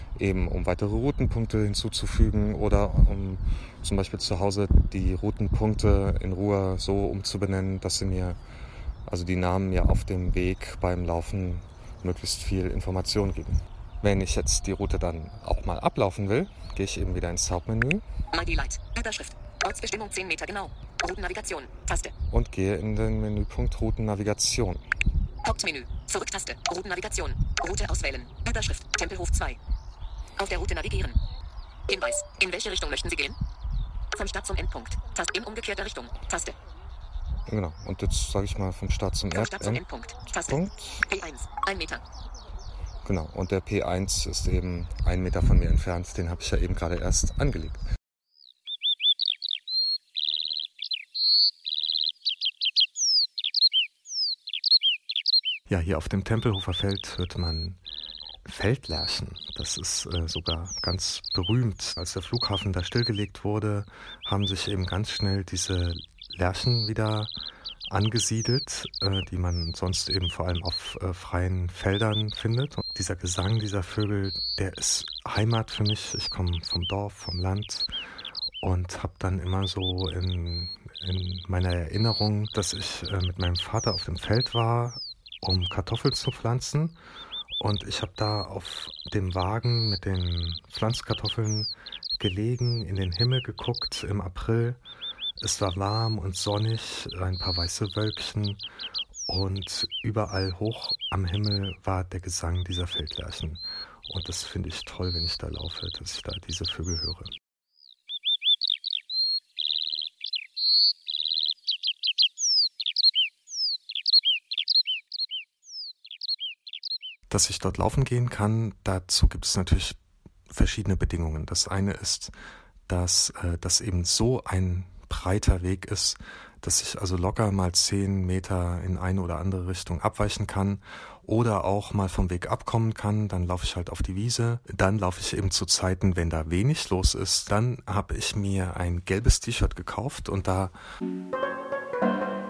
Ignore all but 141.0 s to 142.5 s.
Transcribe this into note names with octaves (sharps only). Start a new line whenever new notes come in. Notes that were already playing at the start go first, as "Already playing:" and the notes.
Already playing: F#3 A#3 C#4 F#4
C5
C#5
C#5
B4
G3 A#3 D4 C5
C5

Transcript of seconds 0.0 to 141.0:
eben um weitere Routenpunkte hinzuzufügen oder um zum Beispiel zu Hause die Routenpunkte in Ruhe so umzubenennen, dass sie mir, also die Namen mir auf dem Weg beim Laufen möglichst viel Information geben. Wenn ich jetzt die Route dann auch mal ablaufen will, gehe ich eben wieder ins Hauptmenü Delight. Überschrift. Ortsbestimmung 10 Meter genau. Routennavigation. Taste. und gehe in den Menüpunkt Routennavigation. Hauptmenü. Zurück-Taste. Routennavigation. Route auswählen. Überschrift. Tempelhof 2. Auf der Route navigieren. Hinweis. In welche Richtung möchten Sie gehen? Vom Start zum Endpunkt. Taste. In umgekehrter Richtung. Taste. Genau, und jetzt sage ich mal vom Start zum Vom Start zum Endpunkt. Taste. P1. 1 Meter. Genau, und der P1 ist eben ein Meter von mir entfernt. Den habe ich ja eben gerade erst angelegt. Ja, hier auf dem Tempelhofer Feld hört man Feldlärchen. Das ist äh, sogar ganz berühmt. Als der Flughafen da stillgelegt wurde, haben sich eben ganz schnell diese Lärchen wieder angesiedelt, äh, die man sonst eben vor allem auf äh, freien Feldern findet. Dieser Gesang dieser Vögel, der ist Heimat für mich. Ich komme vom Dorf, vom Land und habe dann immer so in, in meiner Erinnerung, dass ich äh, mit meinem Vater auf dem Feld war, um Kartoffeln zu pflanzen. Und ich habe da auf dem Wagen mit den Pflanzkartoffeln gelegen, in den Himmel geguckt im April. Es war warm und sonnig, ein paar weiße Wölkchen und überall hoch am Himmel war der Gesang dieser Feldlerchen. Und das finde ich toll, wenn ich da laufe, dass ich da diese Vögel höre. Dass ich dort laufen gehen kann, dazu gibt es natürlich verschiedene Bedingungen. Das eine ist, dass äh, das eben so ein breiter Weg ist, dass ich also locker mal zehn Meter in eine oder andere Richtung abweichen kann oder auch mal vom Weg abkommen kann. Dann laufe ich halt auf die Wiese. Dann laufe ich eben zu Zeiten, wenn da wenig los ist. Dann habe ich mir ein gelbes T-Shirt gekauft und da